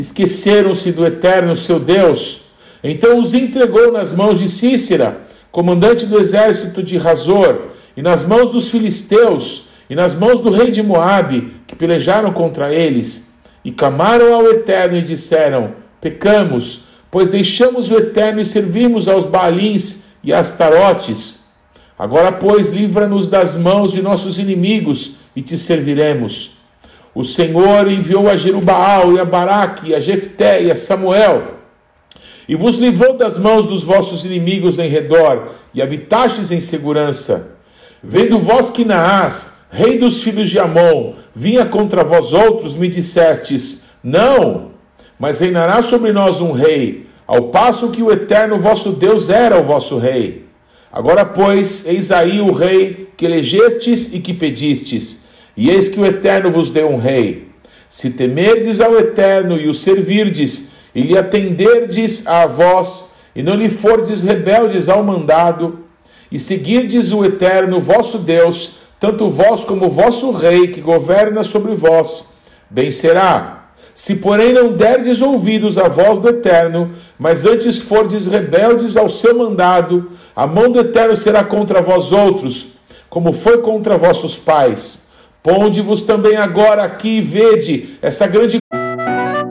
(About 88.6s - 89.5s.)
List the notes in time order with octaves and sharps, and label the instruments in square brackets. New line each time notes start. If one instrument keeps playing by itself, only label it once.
[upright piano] B2 [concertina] E5
[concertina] E5
[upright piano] F#3 B3 D4 [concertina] F#5
[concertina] B4
C#5
D5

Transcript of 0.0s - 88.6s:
esqueceram-se do Eterno, seu Deus. Então os entregou nas mãos de Cícera, comandante do exército de Razor, e nas mãos dos filisteus, e nas mãos do rei de Moabe, que pelejaram contra eles, e clamaram ao Eterno e disseram: Pecamos, pois deixamos o Eterno e servimos aos Baalins e às Tarotes. Agora, pois, livra-nos das mãos de nossos inimigos e te serviremos. O Senhor enviou a Jerubaal e a Baraque, e a Jefté e a Samuel, e vos livrou das mãos dos vossos inimigos em redor, e habitastes em segurança. Vendo vós que Naás, rei dos filhos de Amon, vinha contra vós outros, me dissestes: Não, mas reinará sobre nós um rei, ao passo que o eterno vosso Deus era o vosso rei. Agora, pois, eis aí o rei que elegestes e que pedistes, e eis que o eterno vos deu um rei. Se temerdes ao eterno e o servirdes, e lhe atenderdes a vós, e não lhe fordes rebeldes ao mandado, e seguirdes o eterno vosso Deus, tanto vós como o vosso rei que governa sobre vós, bem será. Se, porém, não derdes ouvidos à voz do Eterno, mas antes fordes rebeldes ao seu mandado, a mão do Eterno será contra vós outros, como foi contra vossos pais. Ponde-vos também agora aqui e vede essa grande